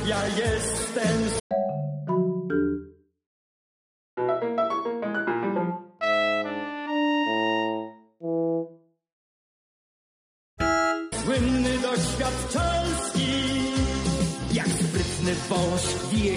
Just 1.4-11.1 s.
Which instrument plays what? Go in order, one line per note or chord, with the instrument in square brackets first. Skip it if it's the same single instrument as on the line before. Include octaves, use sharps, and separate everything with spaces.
[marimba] G3 G#3 C#5 E5 F#5 G5
D3
F3 F#3 F#4 B5
E2 D4 G4 A4 F6 G6
[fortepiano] B2
E5
A#3
E5
C#6
A#3
G#3
F#6
A#2
G3
F3
[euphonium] G#2 [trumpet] E5
[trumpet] D4
[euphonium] D4 [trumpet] A#5
[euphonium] A2
E3
[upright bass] E4 [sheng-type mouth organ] G#4 E5 F6